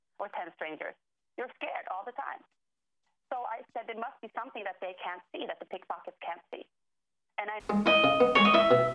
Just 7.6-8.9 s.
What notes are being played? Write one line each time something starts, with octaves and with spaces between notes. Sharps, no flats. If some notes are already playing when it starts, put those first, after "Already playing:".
G#3
E4 D#5
C#3
B3
G#3 C#5
D#5
E4 E5
B2